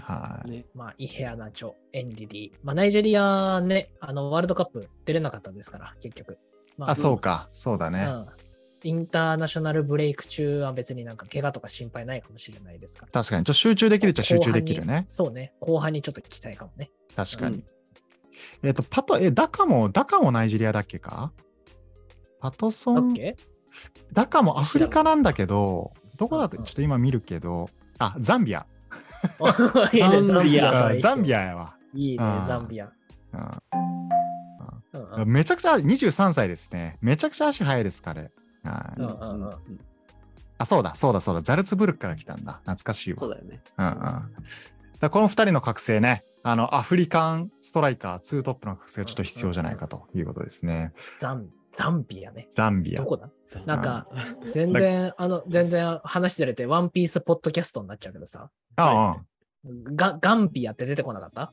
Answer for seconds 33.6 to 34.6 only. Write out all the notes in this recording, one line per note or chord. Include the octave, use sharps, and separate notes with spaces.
F3 C4 G5
F5